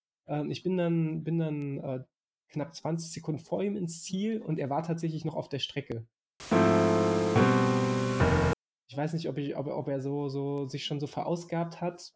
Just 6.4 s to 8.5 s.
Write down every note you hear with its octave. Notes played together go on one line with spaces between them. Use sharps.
G#2 F3 A3 C4 E4
B2 G3 C4
F1 D#2 D#3